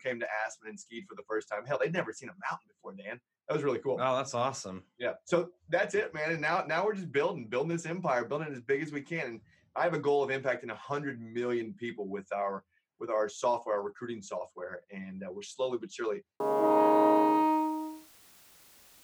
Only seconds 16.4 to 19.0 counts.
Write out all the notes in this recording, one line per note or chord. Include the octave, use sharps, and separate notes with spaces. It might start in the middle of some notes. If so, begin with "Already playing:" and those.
Already playing: D#2 C#3 G#3
D#4